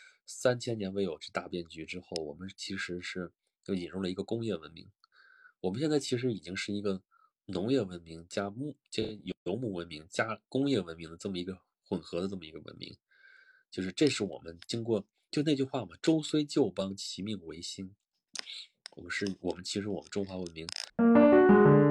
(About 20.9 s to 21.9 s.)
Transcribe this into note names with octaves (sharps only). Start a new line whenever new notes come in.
A#3
D4
F#4
G#3
D3